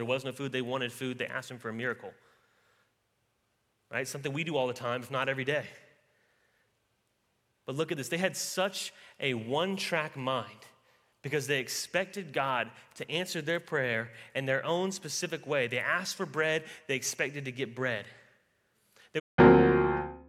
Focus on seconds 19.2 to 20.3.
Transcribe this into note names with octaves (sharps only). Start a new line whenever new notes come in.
D2 F3 F#3 A#3 C4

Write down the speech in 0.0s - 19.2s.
was no food. They wanted food. They asked him for a miracle. Right? Something we do all the time, if not every day. But look at this. They had such a one track mind because they expected God to answer their prayer in their own specific way. They asked for bread, they expected to get bread. They